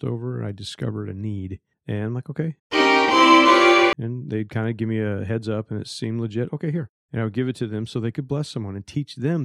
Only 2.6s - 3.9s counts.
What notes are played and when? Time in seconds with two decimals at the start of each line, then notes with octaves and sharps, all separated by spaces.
2.71 C#4 D#4 G4 A#4
3.10 C4 E4 D5 C6
3.43 F4 G4 B4 C#5 D5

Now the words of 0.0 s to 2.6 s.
over? And I discovered a need. And I'm like, Okay.